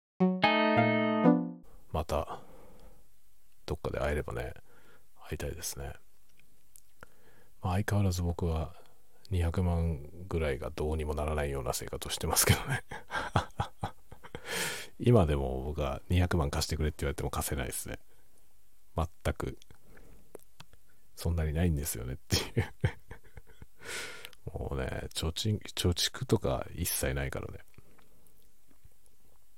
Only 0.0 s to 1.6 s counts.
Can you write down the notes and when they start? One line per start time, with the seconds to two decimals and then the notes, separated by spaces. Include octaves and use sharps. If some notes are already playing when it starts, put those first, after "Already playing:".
0.20 F#3
0.44 A3 D#4 G#5
0.76 A#2 F5
1.24 F3 B3 D4